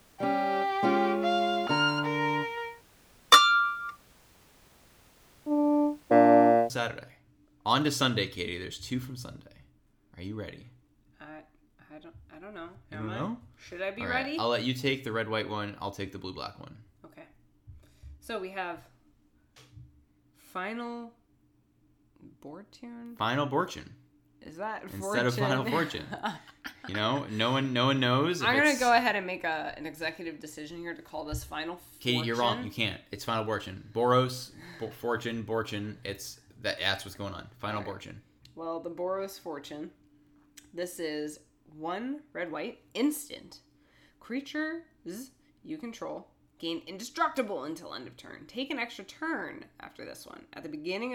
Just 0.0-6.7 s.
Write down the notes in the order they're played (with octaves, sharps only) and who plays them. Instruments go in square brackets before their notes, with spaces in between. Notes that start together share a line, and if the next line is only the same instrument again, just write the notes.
[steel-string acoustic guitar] G3 C#4 [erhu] G4
[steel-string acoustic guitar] G#3 C#4 F4
[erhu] F5
[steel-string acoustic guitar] D3 A#5 [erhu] F6
[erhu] A#4
[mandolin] D6 F6
[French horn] D4
[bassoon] A#2 [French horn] D4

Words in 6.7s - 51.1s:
Saturday. On to Sunday, Katie. There's two from Sunday. Are you ready? I I don't I don't know. You Am don't I? know? Should I be right, ready? I'll let you take the red white one. I'll take the blue black one. Okay. So we have final board tune. Final fortune Is that instead of final fortune. You know, no one, no one knows. I'm gonna go ahead and make a, an executive decision here to call this final. Katie, you're wrong. You can't. It's final fortune. Boros, Bo- fortune, fortune. It's that. That's what's going on. Final right. fortune. Well, the Boros Fortune. This is one red white instant. Creatures you control Gain indestructible until end of turn. Take an extra turn after this one. At the beginning